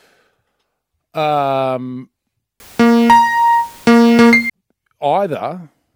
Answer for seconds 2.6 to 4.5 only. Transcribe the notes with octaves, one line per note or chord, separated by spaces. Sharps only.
A#3
A#5
A#3
A#3
C7